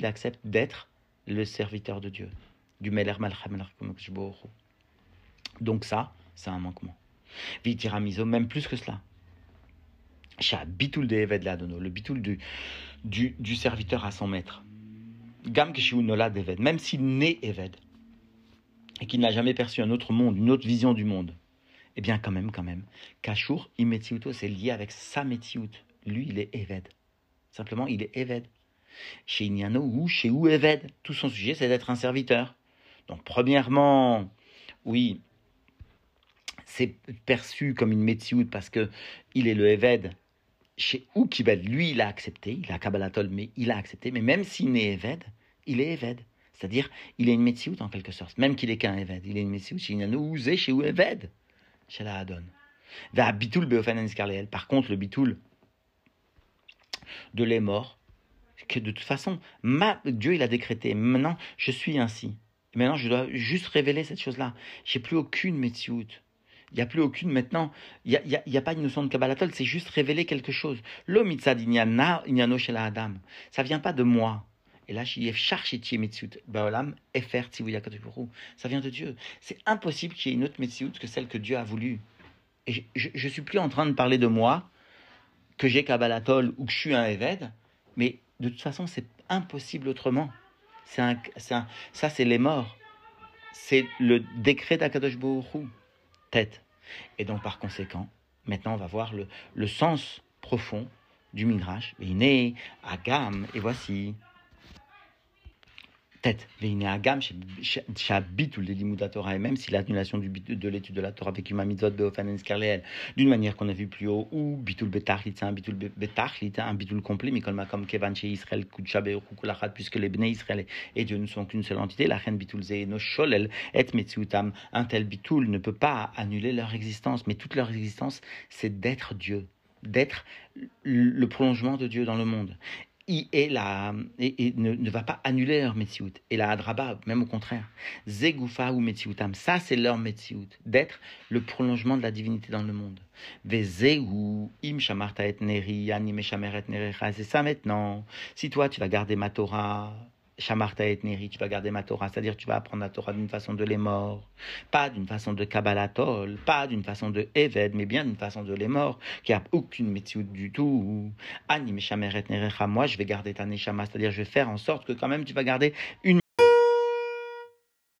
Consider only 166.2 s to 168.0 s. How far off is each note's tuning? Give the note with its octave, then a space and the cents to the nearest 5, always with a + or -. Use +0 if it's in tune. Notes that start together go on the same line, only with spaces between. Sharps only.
A#4 +35